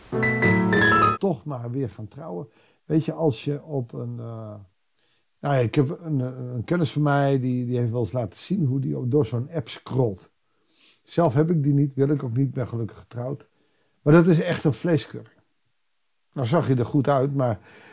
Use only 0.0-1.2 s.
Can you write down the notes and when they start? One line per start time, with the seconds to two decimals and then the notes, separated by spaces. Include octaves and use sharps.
0.12 B2 A3
0.23 B6
0.42 A2 F#3 A3 B6
0.72 A2 G#3 A6
0.81 G#6
0.92 E6
1.02 D#6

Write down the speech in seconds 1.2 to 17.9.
toch maar weer gaan trouwen. Weet je, als je op een. Uh, nou ja, ik heb een, een, kennis van mij die, die heeft wel eens laten zien hoe die door zo'n app scrolt. Zelf heb ik die niet, wil ik ook niet, ben gelukkig getrouwd. Maar dat is echt een vleeskeuring. Nou zag je er goed uit, maar